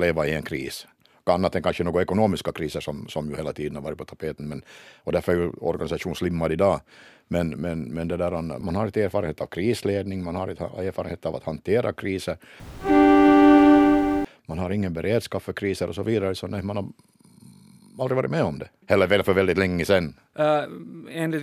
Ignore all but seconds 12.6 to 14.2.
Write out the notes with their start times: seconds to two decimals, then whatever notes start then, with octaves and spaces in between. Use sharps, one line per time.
12.85 D4 G4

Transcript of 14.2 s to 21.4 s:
man har ingen beredskap för kriser och så vidare. Så nej, man har aldrig varit med om det. Eller väl för väldigt länge sedan. Uh, enligt